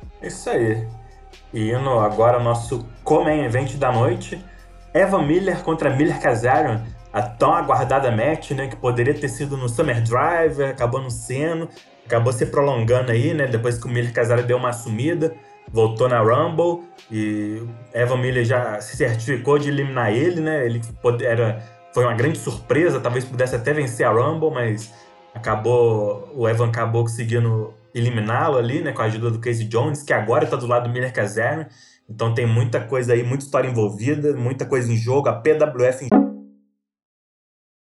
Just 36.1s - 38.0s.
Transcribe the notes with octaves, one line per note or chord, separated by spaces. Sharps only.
G#3 B3 C#4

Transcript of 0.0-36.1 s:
Isso aí. E agora ao nosso Comem Event da noite. Evan Miller contra Miller Kazarian. A tão aguardada match, né? Que poderia ter sido no Summer Drive, acabou no seno. Acabou se prolongando aí, né? Depois que o Miller Kazarian deu uma sumida voltou na Rumble e Evan Miller já se certificou de eliminar ele, né? Ele era, foi uma grande surpresa, talvez pudesse até vencer a Rumble, mas acabou o Evan acabou conseguindo eliminá-lo ali, né, com a ajuda do Casey Jones, que agora está do lado do Miller Kazarian. Então tem muita coisa aí, muita história envolvida, muita coisa em jogo, a PWF em